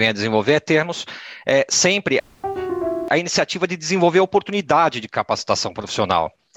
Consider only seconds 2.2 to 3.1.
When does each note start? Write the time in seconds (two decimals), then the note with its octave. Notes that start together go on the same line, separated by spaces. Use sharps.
2.44 G4
2.56 F#4
2.69 F4
2.81 E4